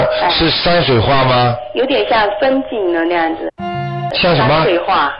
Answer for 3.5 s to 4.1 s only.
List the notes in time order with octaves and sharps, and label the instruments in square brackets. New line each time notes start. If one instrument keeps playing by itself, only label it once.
[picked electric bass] G3 [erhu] F4
[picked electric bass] C#3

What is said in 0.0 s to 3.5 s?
哎是山水画吗？有点像风景的那样子。